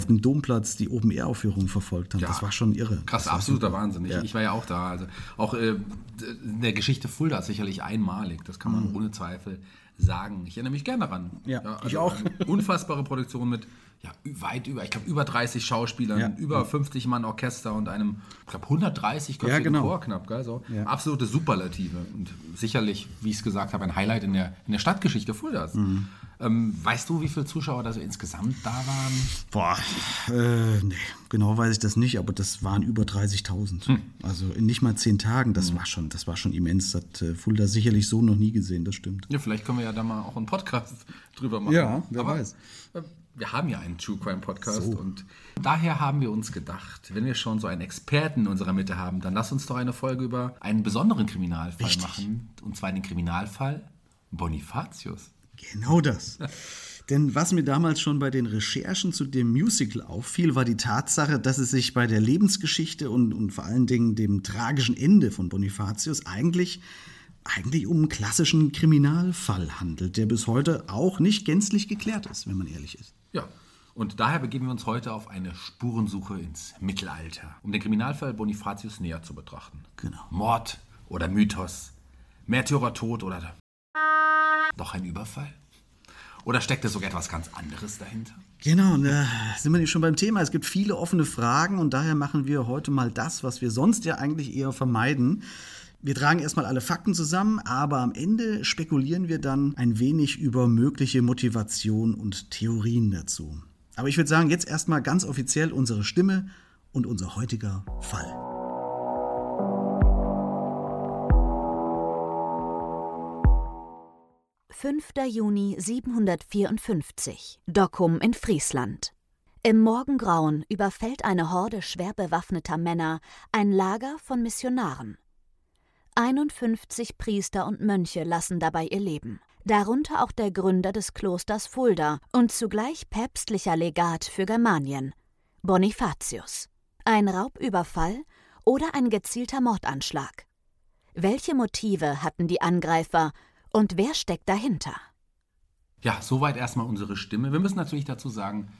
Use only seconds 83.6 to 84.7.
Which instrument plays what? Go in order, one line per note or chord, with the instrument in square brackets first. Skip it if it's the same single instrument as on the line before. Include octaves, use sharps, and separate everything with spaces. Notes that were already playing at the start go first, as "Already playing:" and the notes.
[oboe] D#4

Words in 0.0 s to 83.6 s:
auf dem Domplatz die Open-Air-Aufführung verfolgt haben. Ja, das war schon irre. Krass, absoluter Wahnsinn. Ich, ja. ich, war ja auch da. Also auch äh, in der Geschichte Fulda sicherlich einmalig. Das kann man mhm. ohne Zweifel sagen. Ich erinnere mich gerne daran. Ja, ja also ich auch. Unfassbare Produktion mit ja, weit über, ich glaube, über 30 Schauspielern, ja. über 50 Mann Orchester und einem, ich glaube, 130 ja, genau. Chor knapp, gell? So. Ja. Absolute Superlative und sicherlich, wie ich es gesagt habe, ein Highlight in der, in der Stadtgeschichte Fuldas. Mhm. Ähm, weißt du, wie viele Zuschauer da so insgesamt da waren? Boah, äh, nee, genau weiß ich das nicht, aber das waren über 30.000. Hm. Also in nicht mal zehn Tagen, das hm. war schon, das war schon immens. Das hat äh, Fulda sicherlich so noch nie gesehen, das stimmt. Ja, vielleicht können wir ja da mal auch einen Podcast drüber machen. Ja, wer aber, weiß. Äh, wir haben ja einen True Crime Podcast so. und daher haben wir uns gedacht, wenn wir schon so einen Experten in unserer Mitte haben, dann lass uns doch eine Folge über einen besonderen Kriminalfall Richtig. machen. Und zwar den Kriminalfall Bonifatius. Genau das. Denn was mir damals schon bei den Recherchen zu dem Musical auffiel, war die Tatsache, dass es sich bei der Lebensgeschichte und, und vor allen Dingen dem tragischen Ende von Bonifatius eigentlich eigentlich um einen klassischen Kriminalfall handelt, der bis heute auch nicht gänzlich geklärt ist, wenn man ehrlich ist. Ja, und daher begeben wir uns heute auf eine Spurensuche ins Mittelalter, um den Kriminalfall Bonifatius näher zu betrachten. Genau. Mord oder Mythos, Märtyrertod oder